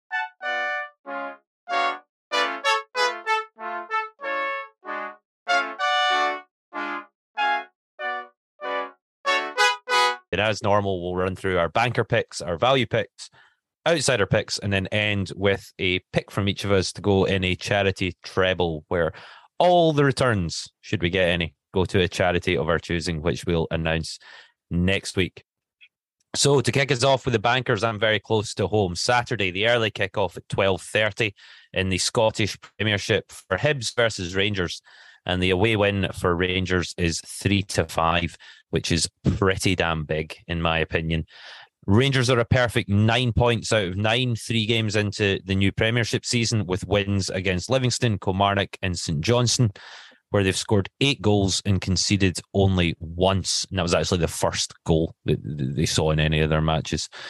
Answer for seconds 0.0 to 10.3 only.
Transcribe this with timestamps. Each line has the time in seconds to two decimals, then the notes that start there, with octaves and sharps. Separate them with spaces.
0.12 F#5 A5
0.43 B3 F4 D5 F#5
1.06 G#3 C#4 F4
1.69 G#3 B3 D4 F#4 C#5 F5
2.33 A3 C#4 F4 B4 D5
2.64 A4 C#5
2.95 A3 F4 G#4 B4
3.27 A4
3.59 A3 F4
3.90 A4
4.22 G#3 D4 F4 A4 C#5
4.85 G#3 D4 F#4
5.47 A3 C#4 F4 C#5 F5
5.80 D5 F#5
6.11 A3 D4 F#4
6.74 G#3 D4 F4
7.37 A3 C#4 F#4 F5 G#5
8.00 B3 F#4 D5 F#5
8.62 G#3 C#4 F#4 B4 D5
9.26 A3 D4 F#4 A4 C#5
9.57 G#4 B4
9.89 B3 F#4 G#4 B4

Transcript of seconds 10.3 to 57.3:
And as normal, we'll run through our banker picks, our value picks, outsider picks, and then end with a pick from each of us to go in a charity treble where all the returns, should we get any, go to a charity of our choosing, which we'll announce next week. So to kick us off with the bankers, I'm very close to home. Saturday, the early kickoff at 12.30 in the Scottish Premiership for Hibs versus Rangers. And the away win for Rangers is three to five, which is pretty damn big, in my opinion. Rangers are a perfect nine points out of nine, three games into the new Premiership season with wins against Livingston, Kilmarnock, and St Johnstone, where they've scored eight goals and conceded only once. And that was actually the first goal that they saw in any of their matches.